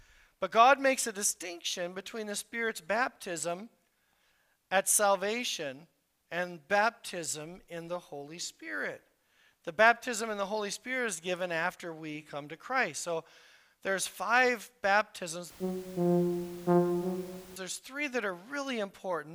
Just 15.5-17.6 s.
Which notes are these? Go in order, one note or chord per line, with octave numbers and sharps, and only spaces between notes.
F#3
F3
F3
F#3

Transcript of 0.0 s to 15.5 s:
But God makes a distinction between the Spirit's baptism at salvation and baptism in the Holy Spirit. The baptism in the Holy Spirit is given after we come to Christ. So there's five baptisms.